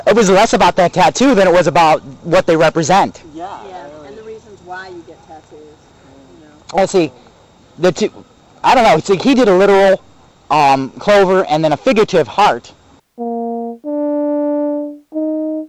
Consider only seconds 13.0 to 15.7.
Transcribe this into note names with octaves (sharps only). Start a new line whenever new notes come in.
A#3
D4
D#4